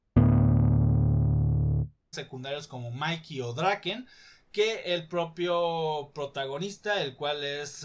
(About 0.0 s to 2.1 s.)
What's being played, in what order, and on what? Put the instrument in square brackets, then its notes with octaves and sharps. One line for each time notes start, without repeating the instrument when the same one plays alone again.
[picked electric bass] D2 A2 B3